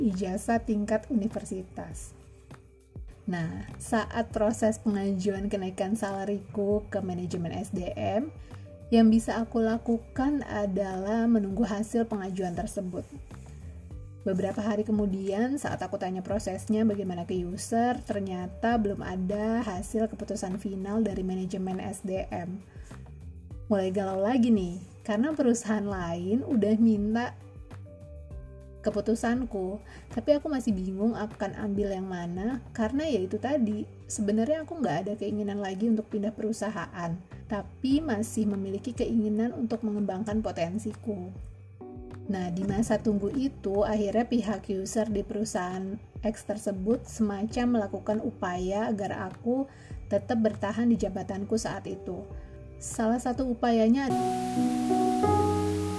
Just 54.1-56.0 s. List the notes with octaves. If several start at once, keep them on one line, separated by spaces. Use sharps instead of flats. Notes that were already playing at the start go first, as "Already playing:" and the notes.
Already playing: B2 F#3 B3 F#4
B2 B3 D#4
F#4
F#2 F#3 D#4 G#4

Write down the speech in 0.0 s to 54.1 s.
ijazah tingkat universitas. Nah, saat proses pengajuan kenaikan salariku ke manajemen SDM, yang bisa aku lakukan adalah menunggu hasil pengajuan tersebut. Beberapa hari kemudian, saat aku tanya prosesnya bagaimana ke user, ternyata belum ada hasil keputusan final dari manajemen SDM. Mulai galau lagi nih, karena perusahaan lain udah minta keputusanku, tapi aku masih bingung akan ambil yang mana, karena ya itu tadi, sebenarnya aku nggak ada keinginan lagi untuk pindah perusahaan, tapi masih memiliki keinginan untuk mengembangkan potensiku. Nah, di masa tunggu itu, akhirnya pihak user di perusahaan X tersebut semacam melakukan upaya agar aku tetap bertahan di jabatanku saat itu. Salah satu upayanya